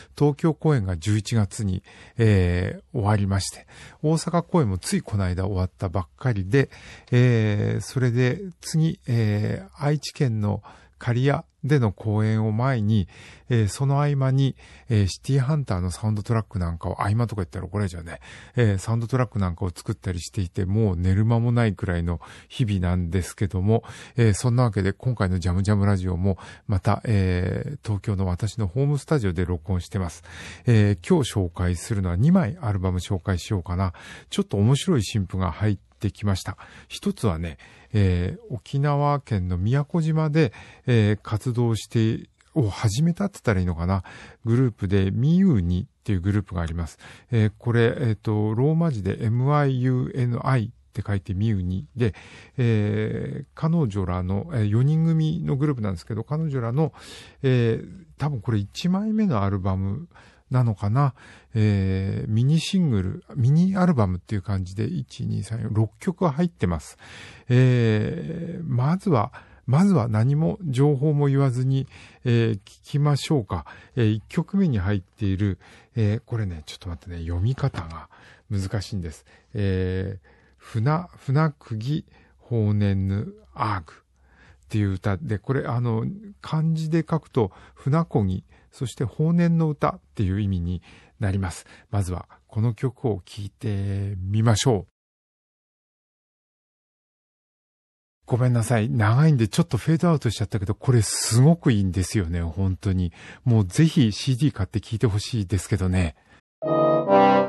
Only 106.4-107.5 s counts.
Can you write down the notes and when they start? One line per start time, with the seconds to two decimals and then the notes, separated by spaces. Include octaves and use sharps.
106.64 D#2 D3 E3 D#5
107.08 G2 C3 G3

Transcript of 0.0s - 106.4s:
東京公演が11月に、えー、終わりまして、大阪公演もついこの間終わったばっかりで、えー、それで次、えー、愛知県の刈谷での公演を前に、えー、その合間に、えー、シティハンターのサウンドトラックなんかを、合間とか言ったら怒られちゃうね、えー、サウンドトラックなんかを作ったりしていて、もう寝る間もないくらいの日々なんですけども、えそんなわけで今回のジャムジャムラジオも、また、え東京の私のホームスタジオで録音してます。え今日紹介するのは2枚アルバム紹介しようかな。ちょっと面白い新譜が入ってってきました。一つはね、えー、沖縄県の宮古島で、えー、活動して、を始めたって言ったらいいのかな。グループで、ミユニっていうグループがあります。えー、これ、えっ、と、ローマ字で MIUNI って書いてミユニで、えー、彼女らの、えー、4人組のグループなんですけど、彼女らの、えー、多分これ1枚目のアルバム、なのかな、えー、ミニシングル、ミニアルバムっていう感じで、1、2、3、4、6曲入ってます。えー、まずは、まずは何も情報も言わずに、えー、聞きましょうか。えー、1曲目に入っている、えー、これね、ちょっと待ってね、読み方が難しいんです。えー、船、船釘、法年ぬ、アーグ。っていう歌で、これあの、漢字で書くと、船こぎ、そして法年の歌っていう意味になります。まずは、この曲を聴いてみましょう。ごめんなさい。長いんでちょっとフェードアウトしちゃったけど、これすごくいいんですよね、本当に。もうぜひ CD 買って聴いてほしいですけどね。